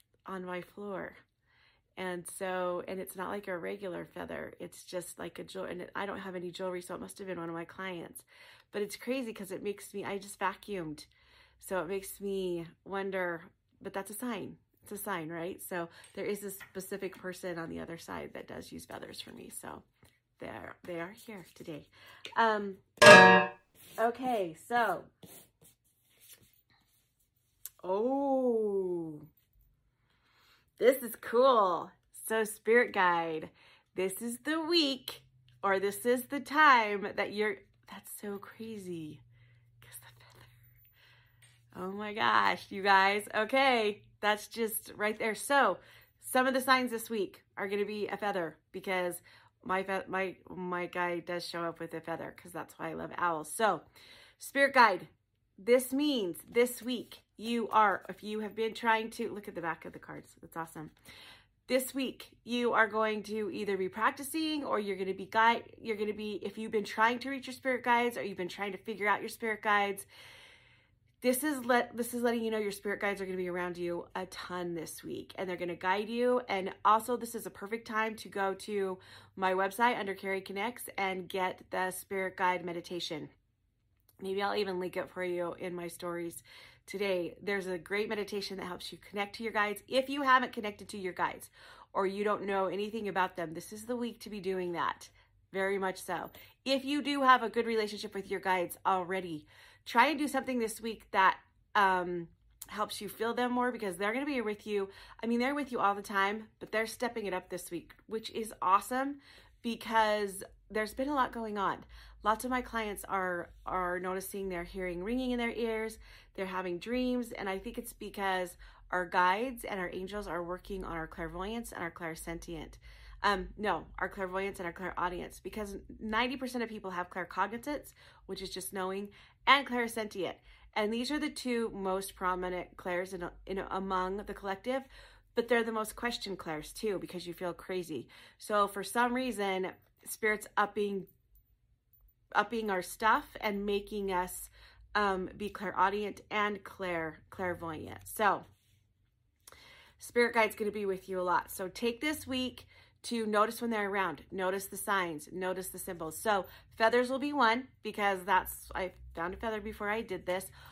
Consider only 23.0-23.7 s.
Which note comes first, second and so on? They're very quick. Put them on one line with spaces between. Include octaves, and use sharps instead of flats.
A#2 G#3 F#3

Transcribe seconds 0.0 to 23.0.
on my floor and so, and it's not like a regular feather. It's just like a jewel. And I don't have any jewelry, so it must have been one of my clients. But it's crazy because it makes me, I just vacuumed. So it makes me wonder, but that's a sign. It's a sign, right? So there is a specific person on the other side that does use feathers for me. So there, they are here today. Um,